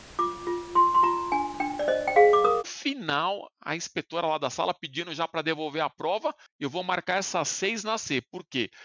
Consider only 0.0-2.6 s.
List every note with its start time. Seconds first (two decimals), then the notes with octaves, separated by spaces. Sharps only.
0.19 F4 D6
0.47 F4
0.75 F4 C6
0.94 C6
1.03 F4 A#5
1.32 D4 G#5
1.60 D4 G5
1.79 D5
1.88 C5 D#5
2.07 G5
2.16 G#4 F5
2.33 D6
2.44 A#4 D#6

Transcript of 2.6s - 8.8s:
final, a inspetora lá da sala pedindo já para devolver a prova, eu vou marcar essas seis na C. Por quê?